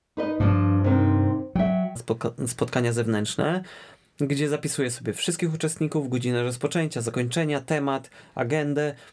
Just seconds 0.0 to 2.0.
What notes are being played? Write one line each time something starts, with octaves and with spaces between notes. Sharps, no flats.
D#4 B4 D#5
G2 F3 D4 F4
C3 D#3 C4
F#3 E5 G5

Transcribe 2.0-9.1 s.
spotka- spotkania zewnętrzne, gdzie zapisuję sobie wszystkich uczestników, godzinę rozpoczęcia, zakończenia, temat, agendę